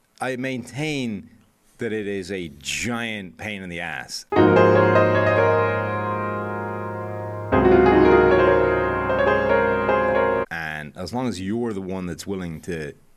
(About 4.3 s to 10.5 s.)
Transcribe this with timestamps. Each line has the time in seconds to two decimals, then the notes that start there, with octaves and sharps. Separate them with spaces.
4.32 G#4
4.36 G#2 F3 A#3 D#4 F#4
4.47 A#4
4.56 G#4 C5
4.75 A#4 C#5
4.95 C5 D#5
5.15 C#5
5.26 D#5
5.37 A#4 C#5
7.52 C#2 C3 F#3 G#4 C5
7.65 F#4
7.71 F4
7.86 G#4
7.92 D#4 F#4
8.05 A#4
8.11 F4 G#4
8.31 C#5
8.39 C5
8.47 A#4 C#5
9.09 C5
9.19 C#5
9.26 G#4 C5
9.49 A#4 C#5
9.89 G#4 C5
10.08 C5
10.15 A#4 C#5